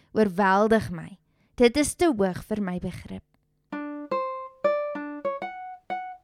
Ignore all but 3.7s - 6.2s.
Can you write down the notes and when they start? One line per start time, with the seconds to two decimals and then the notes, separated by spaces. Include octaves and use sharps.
3.72 D4
4.11 C5
4.64 D5
4.95 D4
5.25 C#5
5.42 F#5
5.90 F#5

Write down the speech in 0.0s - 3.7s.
oorweldig my. Dit is te hoog vir my begrip.